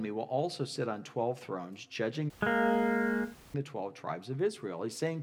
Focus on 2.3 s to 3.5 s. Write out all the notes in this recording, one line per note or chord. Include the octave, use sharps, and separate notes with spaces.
G#3 A#3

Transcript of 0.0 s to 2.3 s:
me will also sit on 12 thrones, judging